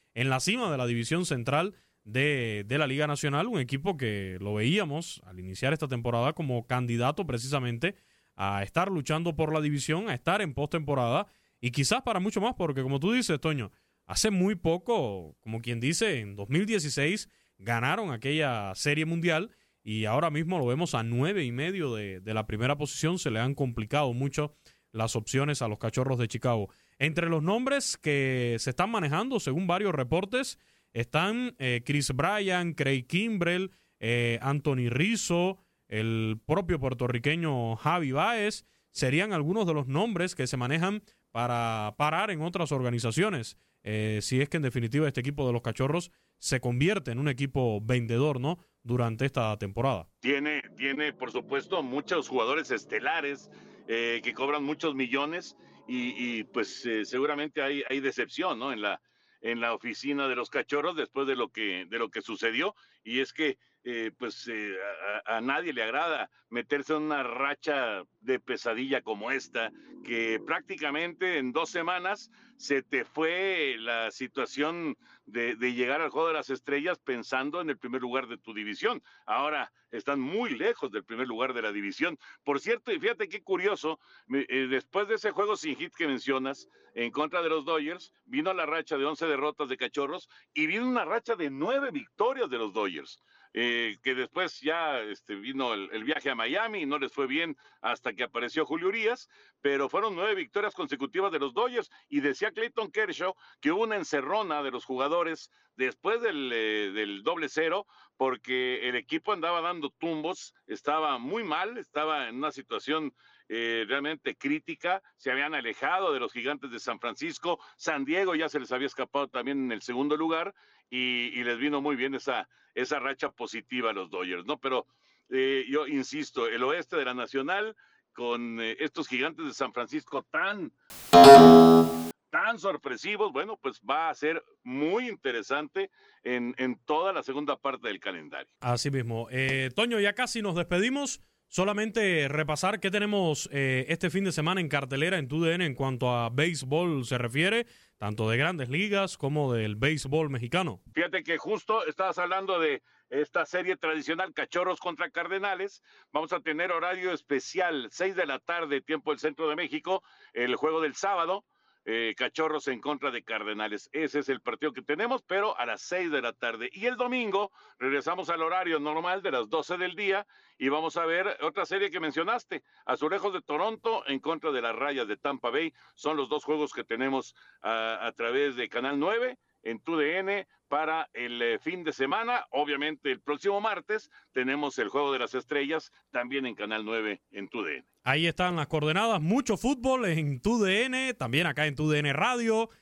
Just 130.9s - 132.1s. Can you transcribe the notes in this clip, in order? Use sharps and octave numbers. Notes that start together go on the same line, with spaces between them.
F2
C#3
E2